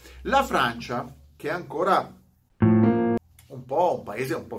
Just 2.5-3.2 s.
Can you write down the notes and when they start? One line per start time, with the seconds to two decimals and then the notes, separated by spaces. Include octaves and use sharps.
2.62 A2 F3
2.83 A#3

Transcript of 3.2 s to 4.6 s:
un po' un paese un po'